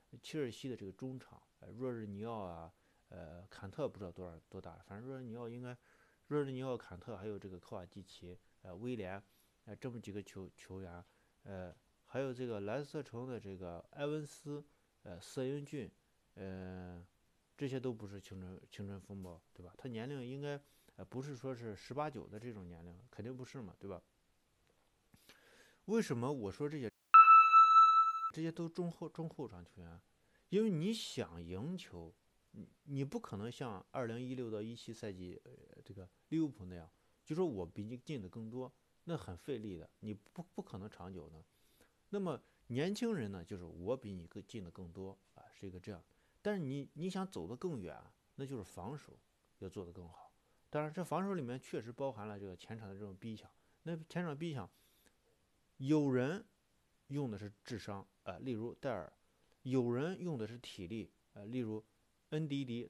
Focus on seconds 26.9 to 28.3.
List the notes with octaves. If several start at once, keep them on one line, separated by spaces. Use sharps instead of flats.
E6